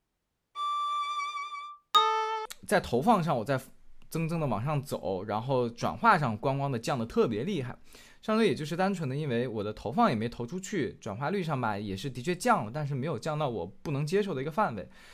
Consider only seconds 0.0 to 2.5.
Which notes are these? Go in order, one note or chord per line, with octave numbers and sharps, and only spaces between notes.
D6
A4 D#6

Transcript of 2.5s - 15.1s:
在投放上我在增增的往上走，然后转化上咣咣的降的特别厉害，上周也就是单纯的因为我的投放也没投出去，转化率上吧也是的确降了，但是没有降到我不能接受的一个范围，